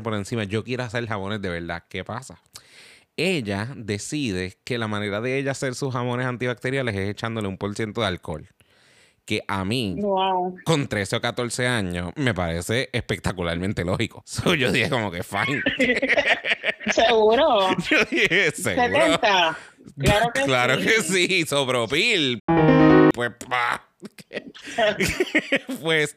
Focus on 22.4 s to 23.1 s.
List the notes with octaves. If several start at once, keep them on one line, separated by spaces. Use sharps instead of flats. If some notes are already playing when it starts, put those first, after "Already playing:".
E3
D#3
C4
D#4
F#4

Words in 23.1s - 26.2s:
pues pa. pues